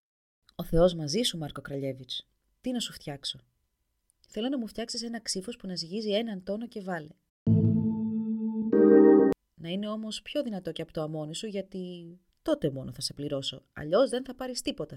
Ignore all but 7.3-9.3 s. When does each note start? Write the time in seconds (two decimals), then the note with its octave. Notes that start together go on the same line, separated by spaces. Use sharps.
7.47 A2 E3 A3
7.65 A3
8.73 G#3 C#4 D#4 G4 A#4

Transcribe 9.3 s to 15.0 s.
Να είναι όμως πιο δυνατό και από το αμόνι σου, γιατί τότε μόνο θα σε πληρώσω. Αλλιώς δεν θα πάρεις τίποτα.